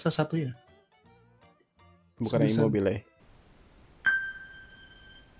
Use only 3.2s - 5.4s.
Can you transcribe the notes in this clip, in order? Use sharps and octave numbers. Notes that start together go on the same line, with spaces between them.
G6